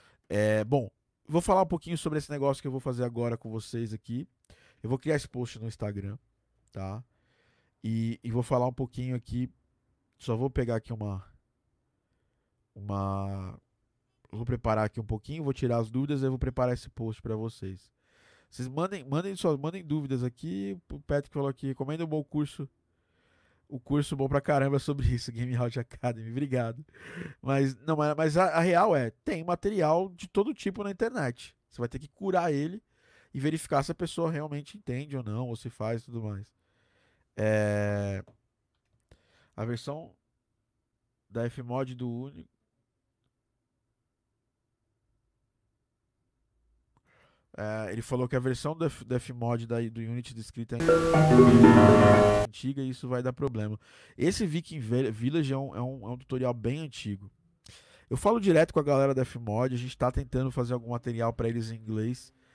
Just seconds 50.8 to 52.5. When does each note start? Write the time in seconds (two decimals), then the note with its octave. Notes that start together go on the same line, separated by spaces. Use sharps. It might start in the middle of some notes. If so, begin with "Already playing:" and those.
Already playing: E3
50.89 B4
51.14 D#3 G5
51.30 B2
51.38 G4
51.47 A#2
51.63 G2 D#4
51.76 G#2
51.89 G#4
52.01 G#2
52.14 G5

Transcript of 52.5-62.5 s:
antiga e isso vai dar problema. Esse Viking Village é um, é um, é um tutorial bem antigo. Eu falo direto com a galera da Fmod, a gente está tentando fazer algum material para eles em inglês